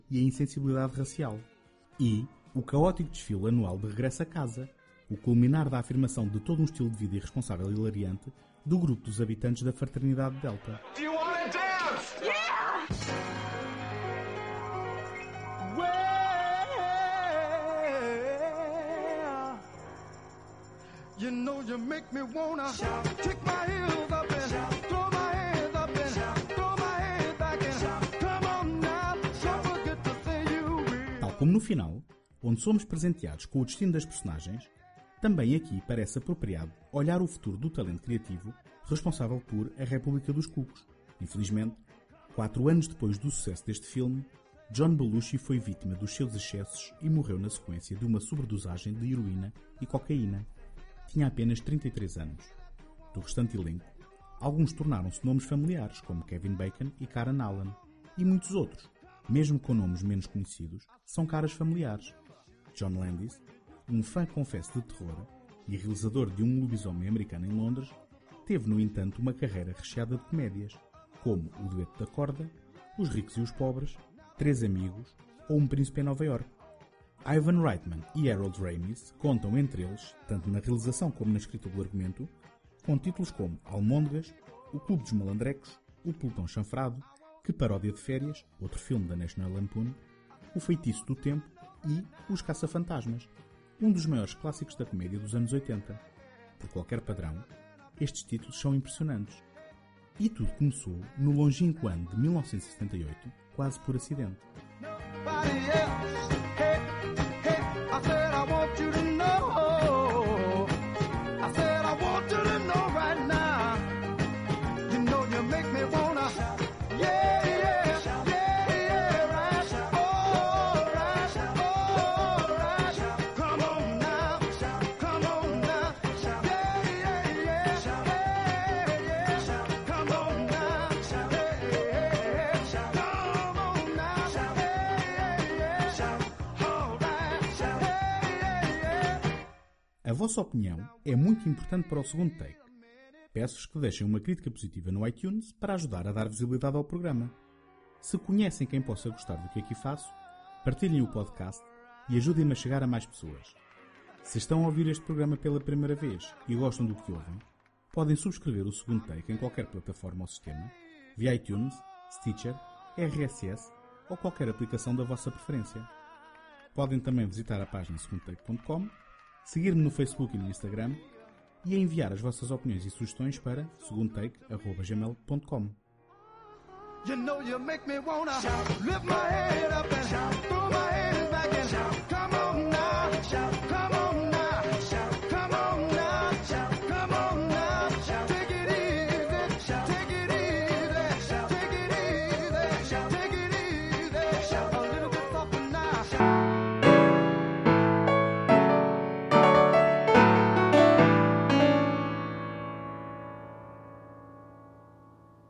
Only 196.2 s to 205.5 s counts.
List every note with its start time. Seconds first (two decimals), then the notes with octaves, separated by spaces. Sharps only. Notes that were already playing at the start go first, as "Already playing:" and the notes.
Already playing: A2 F#3 A3 F#4
196.83 C#3 E3 G3 C#5
197.65 A2 E3 A3
198.07 C#5
198.49 C#3 F#3 A3 E5
198.69 D5
199.31 D3 F#3 A3 D5
199.43 C#5
199.55 D5
199.73 E5
200.08 A4
200.15 A2 F#3 A3 B4
200.35 A4
200.56 F#4
200.73 D4
200.77 E4
200.97 A2 E3 G3 D4
201.50 C#4
201.60 D4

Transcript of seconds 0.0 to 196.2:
e a insensibilidade racial, e o caótico desfile anual de regresso a casa, o culminar da afirmação de todo um estilo de vida irresponsável e hilariante do grupo dos habitantes da Fraternidade Delta. You know you make me wanna kick my heels up and throw my hands up and throw my head back and come on now, don't forget to say you. Tal como no final, onde somos presenteados com o destino das personagens, também aqui parece apropriado olhar o futuro do talento criativo responsável por A República dos Cucos. Infelizmente, quatro anos depois do sucesso deste filme, John Belushi foi vítima dos seus excessos e morreu na sequência de uma sobredosagem de heroína e cocaína. Tinha apenas 33 anos. Do restante elenco, alguns tornaram-se nomes familiares, como Kevin Bacon e Karen Allen, e muitos outros, mesmo com nomes menos conhecidos, são caras familiares. John Landis, um fã confesso de terror e realizador de um lobisomem americano em Londres, teve, no entanto, uma carreira recheada de comédias, como O Dueto da Corda, Os Ricos e os Pobres, Três Amigos ou Um Príncipe em Nova York. Ivan Reitman e Harold Ramis contam entre eles, tanto na realização como na escrita do argumento, com títulos como Almôndegas, O Clube dos Malandrecos, O Pelotão Chanfrado, Que Paródia de Férias, outro filme da National Lampoon, O Feitiço do Tempo e Os Caça-Fantasmas, um dos maiores clássicos da comédia dos anos 80. Por qualquer padrão, estes títulos são impressionantes. E tudo começou no longínquo ano de 1978, quase por acidente. Vossa opinião é muito importante para o segundo take. Peço-vos que deixem uma crítica positiva no iTunes para ajudar a dar visibilidade ao programa. Se conhecem quem possa gostar do que aqui faço, partilhem o podcast e ajudem-me a chegar a mais pessoas. Se estão a ouvir este programa pela primeira vez e gostam do que ouvem, podem subscrever o segundo take em qualquer plataforma ou sistema, via iTunes, Stitcher, RSS ou qualquer aplicação da vossa preferência. Podem também visitar a página segundotake.com, seguir-me no Facebook e no Instagram e enviar as vossas opiniões e sugestões para segundotake.gmail.com. You know you make me wanna lift my head up and throw